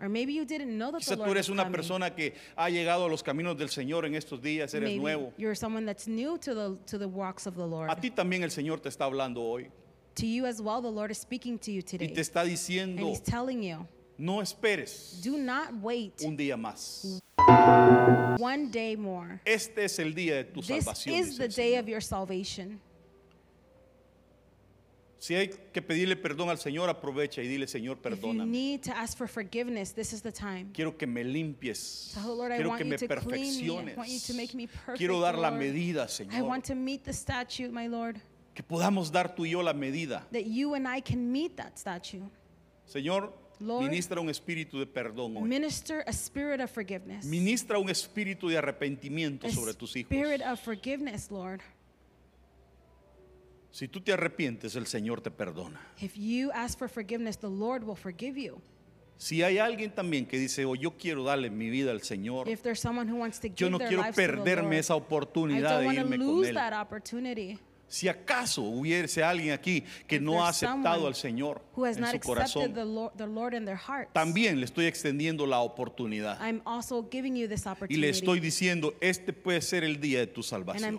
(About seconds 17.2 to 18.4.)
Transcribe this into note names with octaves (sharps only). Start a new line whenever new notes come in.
B5
B2 F5 A5
B2
B2
B2